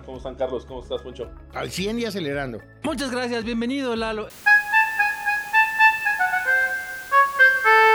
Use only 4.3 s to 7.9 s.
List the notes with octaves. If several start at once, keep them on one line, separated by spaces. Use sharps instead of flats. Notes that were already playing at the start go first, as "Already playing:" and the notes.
G#5
A5
G#5
G#5
A5
A5
G#5
F#5
F#5
C5
C#5
C5
A4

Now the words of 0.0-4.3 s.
¿Cómo están Carlos? ¿Cómo estás, Poncho? Al 100 y acelerando. Muchas gracias, bienvenido Lalo.